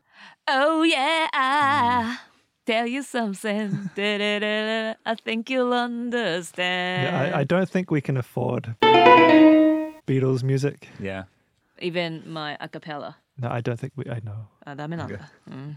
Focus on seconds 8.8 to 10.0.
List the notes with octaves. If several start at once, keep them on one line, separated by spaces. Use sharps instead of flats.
A4
F4
B4
E4
D#4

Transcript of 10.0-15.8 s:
Beatles music. Yeah. even my a cappella No, I don't think we. I know. あダメなんだ、